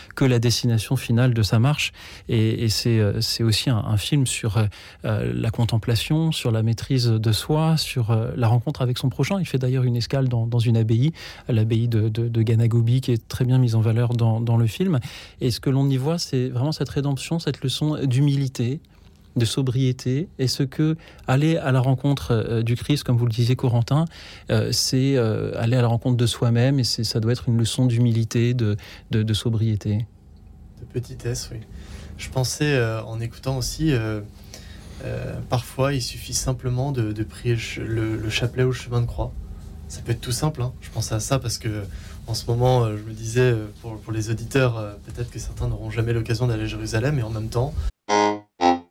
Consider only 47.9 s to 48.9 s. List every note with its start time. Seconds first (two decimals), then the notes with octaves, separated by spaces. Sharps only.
48.09 G#2
48.61 F2